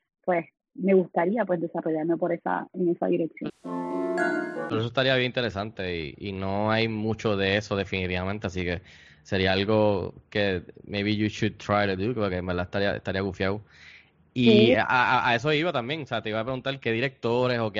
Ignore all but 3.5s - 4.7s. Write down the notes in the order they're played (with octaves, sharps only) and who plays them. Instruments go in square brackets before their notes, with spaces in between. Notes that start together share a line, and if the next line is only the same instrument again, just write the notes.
[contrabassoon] F2 [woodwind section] A3 F4
[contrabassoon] F#2
[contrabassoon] A#1 [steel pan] D#4 F5 [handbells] F#6 G#6
[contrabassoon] D#2 [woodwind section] A2 E3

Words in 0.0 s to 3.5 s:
pues me gustaría pues desarrollarme por esa en esa dirección.